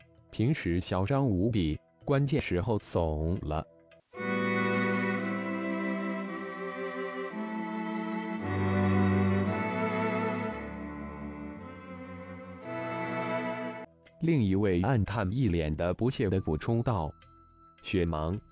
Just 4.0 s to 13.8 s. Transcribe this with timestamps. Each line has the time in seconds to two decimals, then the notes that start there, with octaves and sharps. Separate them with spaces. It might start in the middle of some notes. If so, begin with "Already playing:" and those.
4.15 A2 G3 B3 F#4 B4
5.21 G3 C4 E4
6.27 F#3 C4 G4 D5
7.33 F#3 A3 E4 A4
8.39 G2 D3 G3 B3 F#4
9.45 A2 F#3 B3 E4 A4
10.51 D2 D3 F#3
11.57 F#2 F#3 C4
12.63 B2 F#3 B3 E4 A4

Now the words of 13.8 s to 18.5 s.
另一位暗探一脸的不屑的补充道：“雪芒，